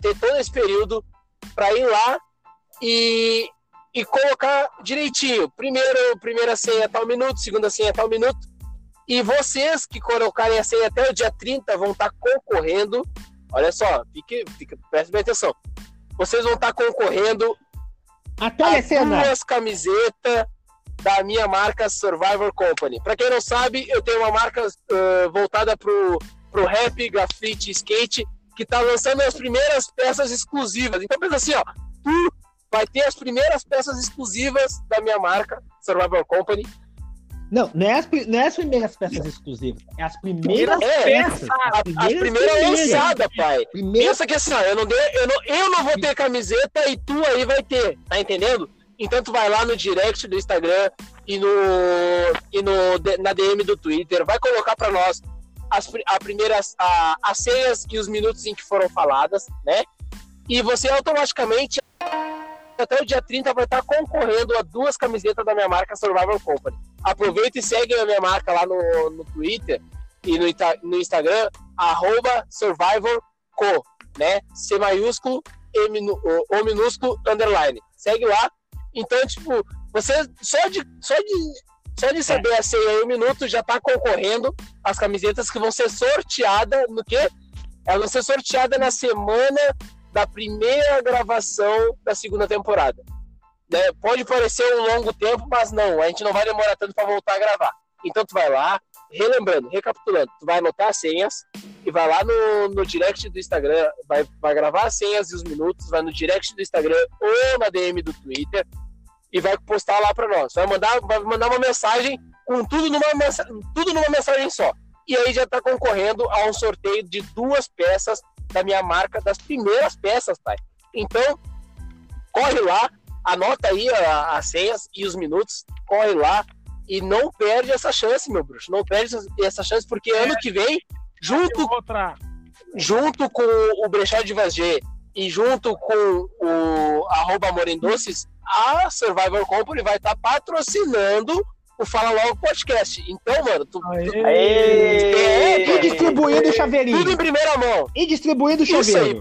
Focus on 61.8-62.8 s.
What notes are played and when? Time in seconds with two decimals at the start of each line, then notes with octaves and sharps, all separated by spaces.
62.01 F4
62.06 D#5
62.12 D#4